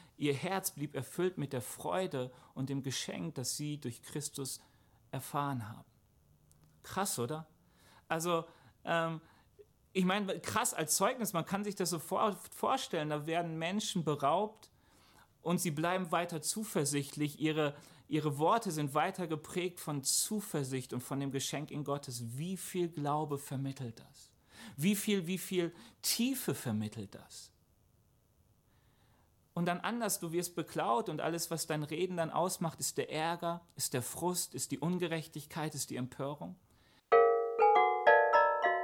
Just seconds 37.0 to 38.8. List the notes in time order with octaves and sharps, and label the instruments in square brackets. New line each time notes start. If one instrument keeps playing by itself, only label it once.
[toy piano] G#4 A#4 C#5 F5 G5
A4 B4 G#5
F#4 F#5 D6
A#4 B4 D5 D#5 F5 A5
D5 D#5 A#5 B5 E6
F#4 D#5 F5 C6